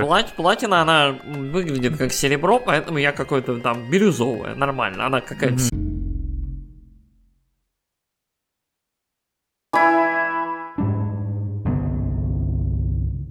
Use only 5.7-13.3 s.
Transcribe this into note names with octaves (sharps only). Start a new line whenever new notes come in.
F1 C2
E3 E4
G#2 G3 D4
G1 C2 C#3 B3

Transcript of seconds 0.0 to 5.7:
да, плат- платина, она выглядит как серебро, поэтому я какой-то там бирюзовая, нормально. Она какая-то mm-hmm.